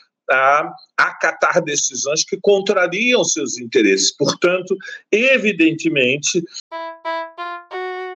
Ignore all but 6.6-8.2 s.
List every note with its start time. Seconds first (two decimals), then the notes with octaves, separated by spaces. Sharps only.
6.72 E4
7.05 E4
7.38 F4
7.72 F#4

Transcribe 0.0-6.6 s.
a acatar decisões que contrariam seus interesses. Portanto, evidentemente,